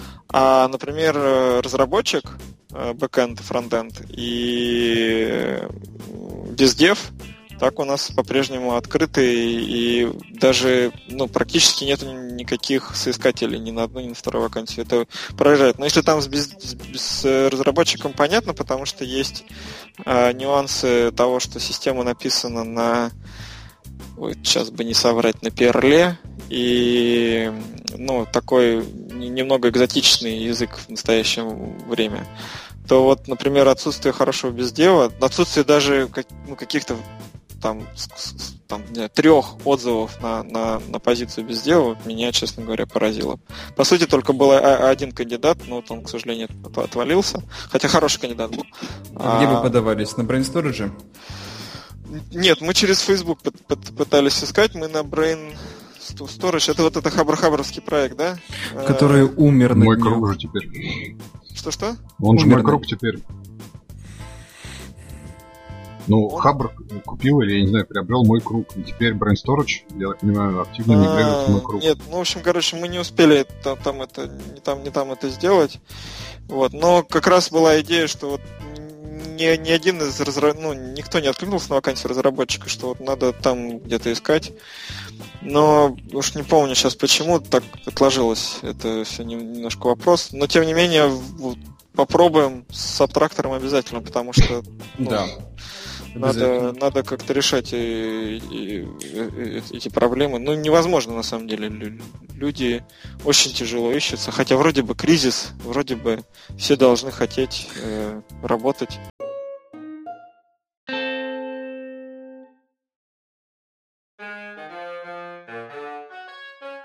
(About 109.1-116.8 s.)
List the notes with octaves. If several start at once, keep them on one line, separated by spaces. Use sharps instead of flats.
C#5
D#4
F5
C4 A4
G#3
D#3
F3
F3
A#2
D3
F#4
C#5
C#4